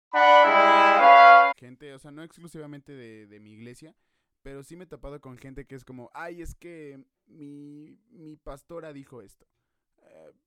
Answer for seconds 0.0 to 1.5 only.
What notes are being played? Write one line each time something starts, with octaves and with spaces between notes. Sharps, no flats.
D4 D5 F#5 B5
G3 G#3 E4
C#4 B4 F5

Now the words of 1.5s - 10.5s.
gente, o sea, no exclusivamente de, de mi iglesia, pero sí me he topado con gente que es como, ay, es que mi, mi pastora dijo esto. Uh,